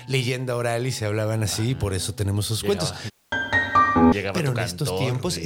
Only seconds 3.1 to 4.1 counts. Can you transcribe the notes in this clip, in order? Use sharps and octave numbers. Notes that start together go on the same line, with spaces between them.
G6
A#6
D6
E2